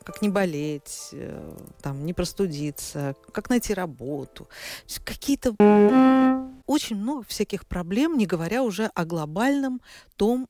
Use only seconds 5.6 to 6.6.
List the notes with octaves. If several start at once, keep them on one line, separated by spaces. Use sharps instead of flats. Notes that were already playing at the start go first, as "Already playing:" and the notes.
Already playing: G#3
C4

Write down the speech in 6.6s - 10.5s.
очень много всяких проблем, не говоря уже о глобальном том,